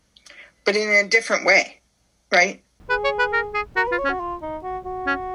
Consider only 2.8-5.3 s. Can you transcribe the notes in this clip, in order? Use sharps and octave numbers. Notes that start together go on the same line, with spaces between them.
G#4 B4
C#5
B4
A#4
G#4
F#4 A#4
B4
F4
C#5
C#4
F#4
F4
D#4
F#4
F#4
C#4